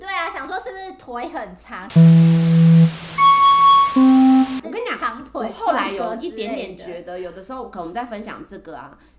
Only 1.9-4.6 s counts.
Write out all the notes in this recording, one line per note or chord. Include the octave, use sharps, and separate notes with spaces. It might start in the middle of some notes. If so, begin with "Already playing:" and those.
E3
C#6
C4